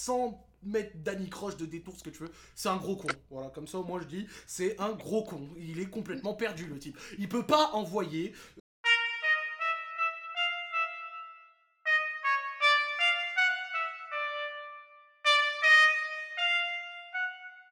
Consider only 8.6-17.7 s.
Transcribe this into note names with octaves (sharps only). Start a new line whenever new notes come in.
A#4
D#5
E5
E5
F5
E5
D#5
C#5
D5
F5
F#5
E5
D5
D5
D#5
F5
F#5